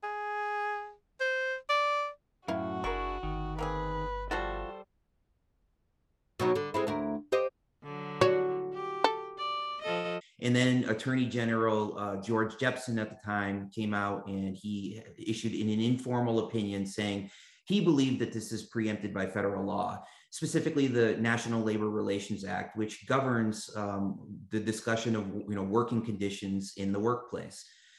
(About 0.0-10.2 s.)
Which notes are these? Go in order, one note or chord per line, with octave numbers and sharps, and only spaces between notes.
G#4
C5
D5
F#2 A2 E4 F#4 F5
F#1 D4 E4 G#4 A#4 C#6
G1 D#3
A#3 C4 G#4 B4
F3 G3 F4 F#4 A4 C5
B2 F#3 D#4
D3
G#3 C4 E4
D2 E4 A#4
G4 C5 D#5
D3 F#3
F#4 C#5
G4
A4
D5
F3 A4 D#5